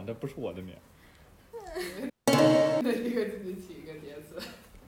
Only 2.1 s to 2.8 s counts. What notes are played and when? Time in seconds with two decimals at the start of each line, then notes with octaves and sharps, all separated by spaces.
2.27 C#4
2.33 D3
2.38 D#4